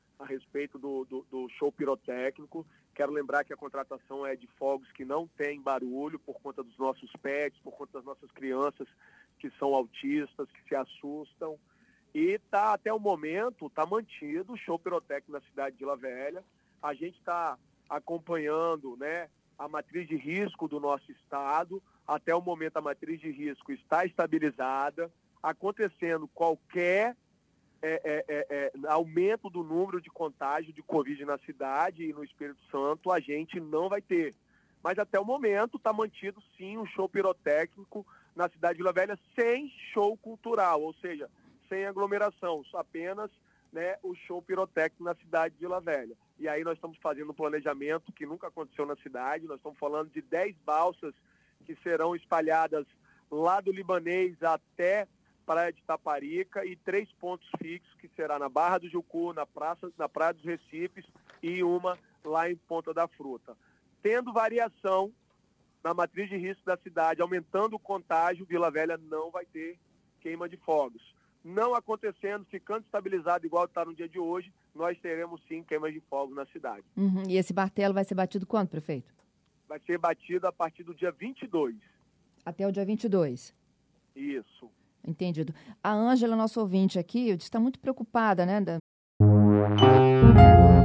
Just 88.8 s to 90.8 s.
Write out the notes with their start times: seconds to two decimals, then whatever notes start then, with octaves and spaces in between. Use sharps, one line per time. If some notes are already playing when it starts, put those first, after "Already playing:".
89.20 G#2
89.78 C3 G4 F#7
90.22 B1 G#2 A#3
90.35 F2 G#4 F5
90.53 B1